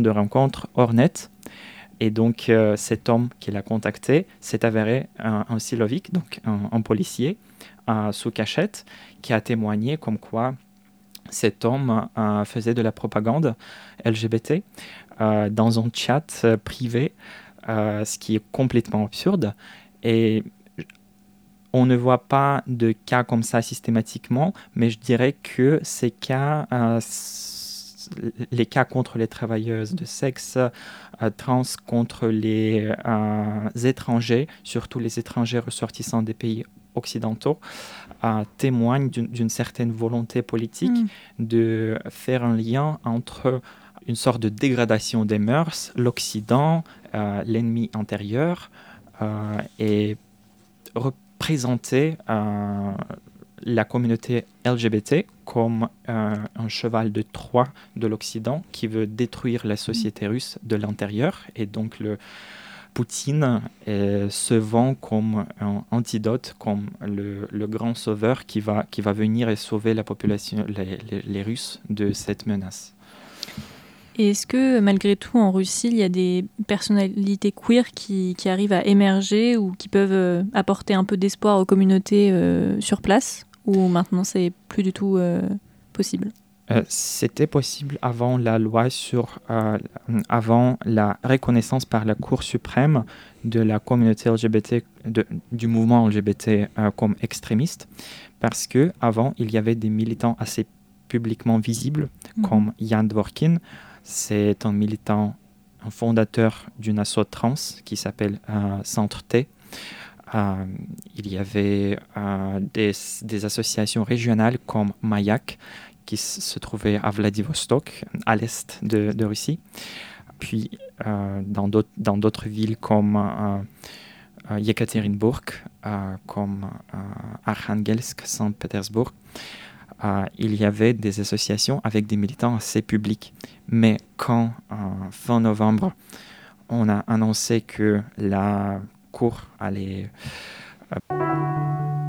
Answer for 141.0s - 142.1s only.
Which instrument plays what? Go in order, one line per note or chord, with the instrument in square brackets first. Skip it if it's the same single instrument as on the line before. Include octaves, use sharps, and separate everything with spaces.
[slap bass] D3 [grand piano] F#4
[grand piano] E4
[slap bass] D3 [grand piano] F#4
[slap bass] D3
D3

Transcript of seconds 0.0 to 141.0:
de rencontre hors net. Et donc, euh, cet homme qui l'a contacté s'est avéré un, un Silovic, donc un, policier euh, sous cachette, qui a témoigné comme quoi cet homme euh, faisait de la propagande LGBT dans un chat privé, ce qui est complètement absurde. Et on ne voit pas de cas comme ça systématiquement, mais je dirais que ces cas les cas contre les travailleuses de sexe euh, trans, contre les euh, étrangers, surtout les étrangers ressortissants des pays occidentaux, euh, témoignent d'une certaine volonté politique mm. de faire un lien entre une sorte de dégradation des mœurs, l'Occident, l'ennemi intérieur, et représenter la communauté LGBT comme euh, un cheval de Troie de l'Occident qui veut détruire la société mm. russe de l'intérieur. Et donc, le, Poutine euh, se vend comme un antidote, comme le, grand sauveur qui va, qui va venir et sauver la population, les, Russes de cette menace. Et est-ce que malgré tout en Russie, il y a des personnalités queer qui, arrivent à émerger ou qui peuvent euh, apporter un peu d'espoir aux communautés sur place? Ou maintenant c'est plus du tout euh, possible? Euh, C'était possible avant la loi sur, euh, avant la reconnaissance par la Cour suprême de la communauté LGBT, de, du mouvement LGBT comme extrémiste, parce que avant il y avait des militants assez publiquement visibles, mhm. comme Jan Dvorkin. C'est un militant, un fondateur d'une asso trans qui s'appelle Centre T. Euh, il y avait euh, des, associations régionales comme Mayak, qui se trouvait à Vladivostok, à l'est de, Russie. Puis euh, dans d'autres villes comme Yekaterinburg, comme Arkhangelsk, Saint-Pétersbourg, il y avait des associations avec des militants assez publics. Mais quand, fin novembre, on a annoncé que la Cour allait euh,